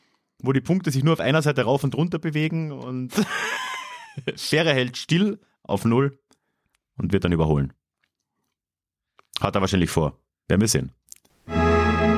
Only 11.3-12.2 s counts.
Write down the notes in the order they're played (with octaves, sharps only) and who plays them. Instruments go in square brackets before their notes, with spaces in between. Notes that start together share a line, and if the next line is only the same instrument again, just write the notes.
[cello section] E2 F3 A3 G#4 E5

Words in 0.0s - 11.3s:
wo die Punkte sich nur auf einer Seite rauf und runter bewegen und Fähre hält still auf Null und wird dann überholen. Hat er wahrscheinlich vor. Werden wir sehen.